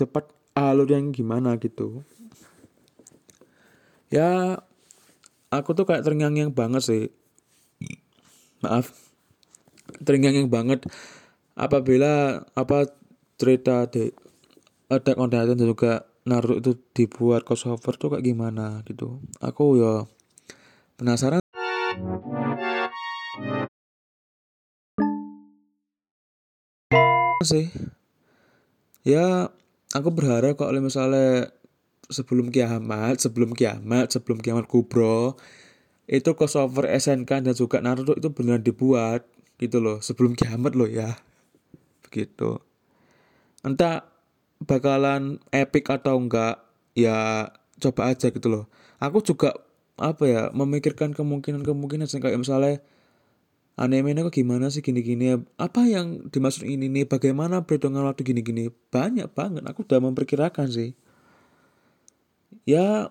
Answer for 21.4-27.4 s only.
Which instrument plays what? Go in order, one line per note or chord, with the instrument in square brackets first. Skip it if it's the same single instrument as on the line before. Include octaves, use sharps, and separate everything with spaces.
[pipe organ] F#4 A#4 F#5 A5 F6
F#2 A2 F#3
A#2 C#3 A#3 B3 D4
A#3 F#4 G4 C#5 F5 A5
A#5 C#6
A2 C3 G#3 C4 D4 D#5
[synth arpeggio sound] G#3 D4 A5
[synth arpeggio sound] C3 A#4 [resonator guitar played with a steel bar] F4 E5 F5 [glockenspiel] B5 C7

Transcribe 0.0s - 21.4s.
cepat alur yang gimana gitu. Ya aku tuh kayak terngiang-ngiang banget sih. Maaf. Terngiang-ngiang banget. Apabila apa cerita di ada on dan juga Naruto itu dibuat crossover tuh kayak gimana gitu. Aku ya penasaran